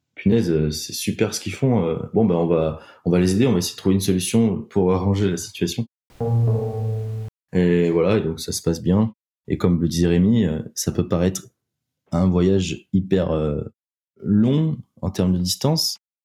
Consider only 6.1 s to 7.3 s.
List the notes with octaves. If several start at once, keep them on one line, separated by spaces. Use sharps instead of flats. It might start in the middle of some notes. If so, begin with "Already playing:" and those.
A#2
A2